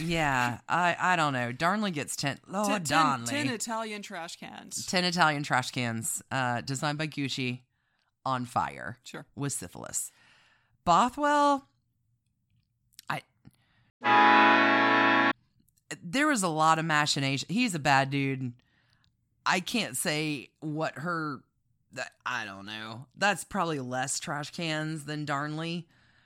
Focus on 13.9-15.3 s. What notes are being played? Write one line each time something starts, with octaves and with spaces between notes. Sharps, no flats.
B2 A3 C#4 E4 G#4 B4
A4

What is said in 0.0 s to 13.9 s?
Yeah, I I don't know. Darnley gets ten. Oh, Ten- ten- Darnley. ten Italian trash cans. 10 Italian trash cans, uh, designed by Gucci, on fire Sure. with syphilis. Bothwell, I